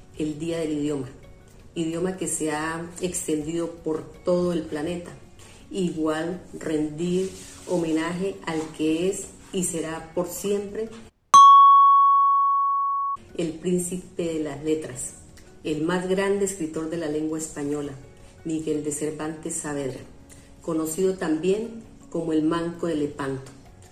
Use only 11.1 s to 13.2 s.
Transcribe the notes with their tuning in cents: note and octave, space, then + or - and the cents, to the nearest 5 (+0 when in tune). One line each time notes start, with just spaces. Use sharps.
C#6 +5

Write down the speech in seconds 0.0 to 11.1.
el Día del Idioma, idioma que se ha extendido por todo el planeta igual rendir homenaje al que es y será por siempre